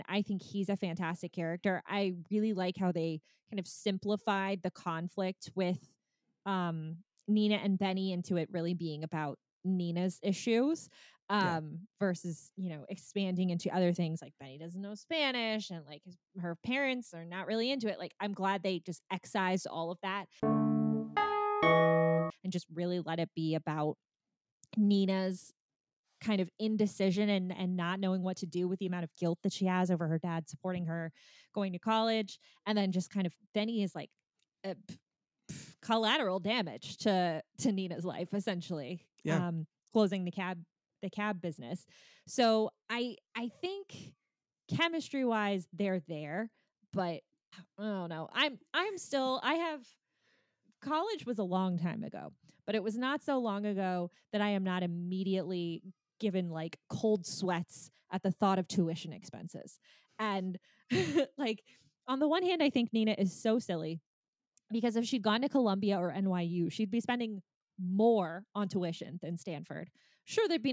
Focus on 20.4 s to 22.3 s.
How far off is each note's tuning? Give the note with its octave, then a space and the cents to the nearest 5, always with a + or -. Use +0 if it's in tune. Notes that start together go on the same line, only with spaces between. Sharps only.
D3 -5 A3 +0
G#4 +0 A5 +0
E3 +0 D#5 +0 C#6 +0